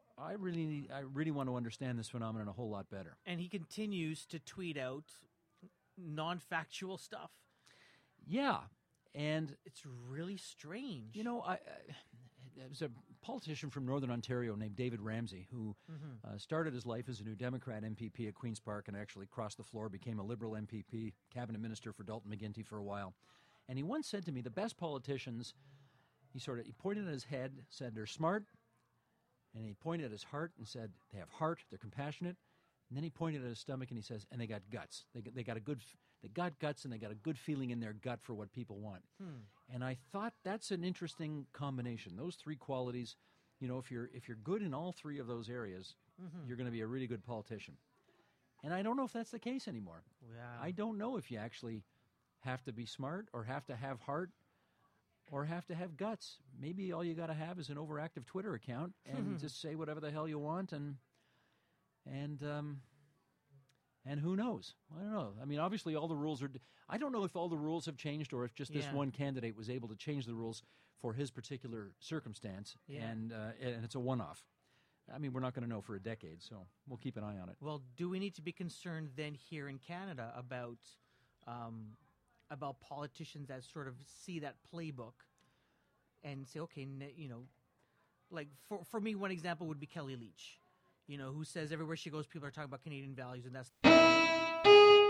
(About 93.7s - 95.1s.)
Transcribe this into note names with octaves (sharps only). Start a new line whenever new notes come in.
E4
G#4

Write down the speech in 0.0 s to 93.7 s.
I really, need, I really want to understand this phenomenon a whole lot better. And he continues to tweet out non-factual stuff. Yeah, and It's really strange. You know, I, I there was a politician from Northern Ontario named David Ramsay who uh, started his life as a New Democrat MPP at Queens Park and actually crossed the floor, became a Liberal MPP, cabinet minister for Dalton McGuinty for a while. And he once said to me, "The best politicians," he sort of he pointed at his head, said they're smart, and he pointed at his heart and said they have heart, they're compassionate. And then he pointed at his stomach and he says, and they got guts. They got, they got a good, they got guts and they got a good feeling in their gut for what people want. Hmm. And I thought that's an interesting combination. Those three qualities, you know, if you're if you're good in all three of those areas, mm-hmm. you're going to be a really good politician. And I don't know if that's the case anymore. Yeah. I don't know if you actually have to be smart or have to have heart or have to have guts. Maybe all you got to have is an overactive Twitter account and just say whatever the hell you want and and um, and who knows? I don't know. I mean, obviously, all the rules are. I don't know if all the rules have changed or if just this Yeah. one candidate was able to change the rules for his particular circumstance, Yeah. and uh, and it's a one-off. I mean, we're not going to know for a decade, so we'll keep an eye on it. Well, do we need to be concerned then here in Canada about um, about politicians that sort of see that playbook and say, okay, you know, like for for me, one example would be Kellie Leitch. You know, who says everywhere she goes, people are talking about Canadian values, and that's